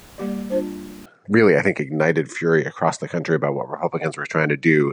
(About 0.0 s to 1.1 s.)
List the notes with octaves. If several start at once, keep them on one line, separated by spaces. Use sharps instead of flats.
G3 A#3 G4 D5
G3 D4 F4 C5